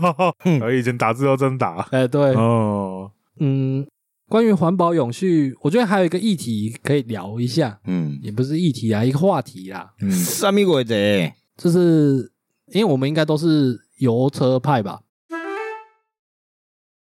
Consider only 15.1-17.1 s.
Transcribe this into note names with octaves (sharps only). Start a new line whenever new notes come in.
E4
G4
A4